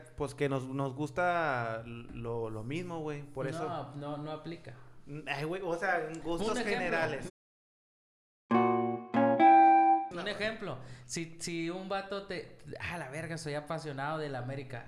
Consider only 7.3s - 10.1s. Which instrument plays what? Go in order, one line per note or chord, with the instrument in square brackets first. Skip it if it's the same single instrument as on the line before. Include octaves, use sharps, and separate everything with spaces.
[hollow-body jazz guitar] A#2 F#4
A#2 C#4
[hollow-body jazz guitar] E4 [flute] G5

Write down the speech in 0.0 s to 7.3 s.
pues que nos, nos gusta lo, lo mismo, güey. Por eso. No, no, no aplica. Ay, güey, o sea, gustos un ejemplo, generales.